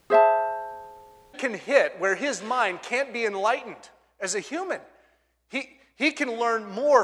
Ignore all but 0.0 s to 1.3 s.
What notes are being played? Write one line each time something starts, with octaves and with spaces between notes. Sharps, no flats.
G#4 C5 E5 A5